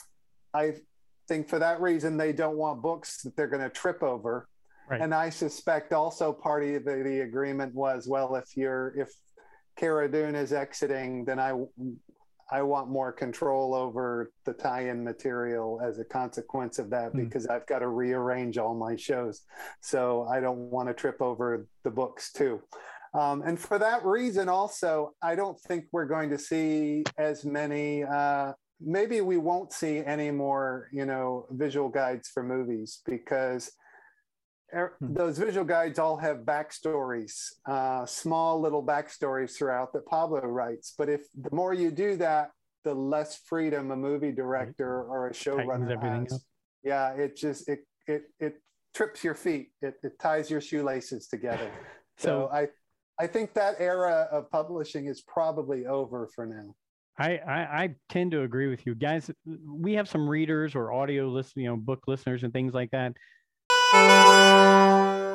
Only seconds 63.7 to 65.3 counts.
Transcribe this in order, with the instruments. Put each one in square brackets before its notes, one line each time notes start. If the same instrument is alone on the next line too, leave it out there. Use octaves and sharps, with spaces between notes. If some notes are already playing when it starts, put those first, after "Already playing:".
Already playing: [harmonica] B4
[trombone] G3 [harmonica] A4
[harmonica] B4
[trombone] G3 [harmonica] B4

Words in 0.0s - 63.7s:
I think for that reason they don't want books that they're going to trip over. Right. And I suspect also part of the, the agreement was, well, if you're if Cara Dune is exiting, then I I want more control over the tie-in material as a consequence of that Hmm. because I've got to rearrange all my shows. So I don't want to trip over the books too. Um, and for that reason, also, I don't think we're going to see as many. Uh, maybe we won't see any more, you know, visual guides for movies because. Those visual guides all have backstories, uh, small little backstories throughout that Pablo writes. But if the more you do that, the less freedom a movie director or a showrunner everything has. Yeah, it just it it it trips your feet. It, it ties your shoelaces together. So So I I think that era of publishing is probably over for now. I, I I tend to agree with you guys. We have some readers or audio listen, you know, book listeners and things like that.